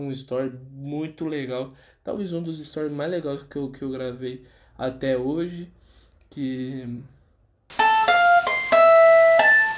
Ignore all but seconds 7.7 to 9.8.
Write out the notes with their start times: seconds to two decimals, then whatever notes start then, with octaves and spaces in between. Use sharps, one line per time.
7.79 A4
8.08 F5
8.47 C6
8.72 E5
9.39 A5